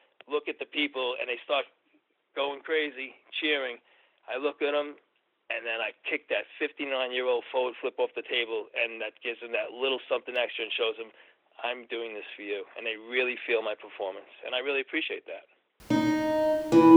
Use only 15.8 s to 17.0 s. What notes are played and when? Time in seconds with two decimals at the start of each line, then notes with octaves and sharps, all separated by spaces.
15.90 D#4
16.72 E3